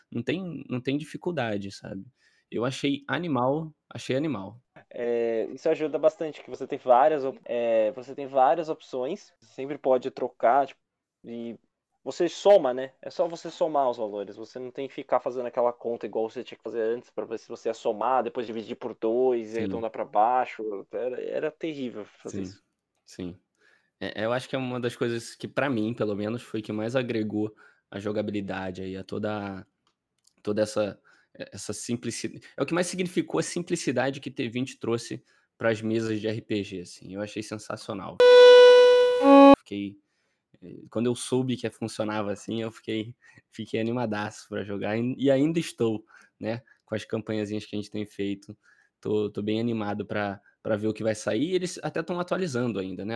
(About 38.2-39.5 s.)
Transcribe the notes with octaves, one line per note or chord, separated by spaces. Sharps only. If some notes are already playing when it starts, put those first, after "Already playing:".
Already playing: B4
C#4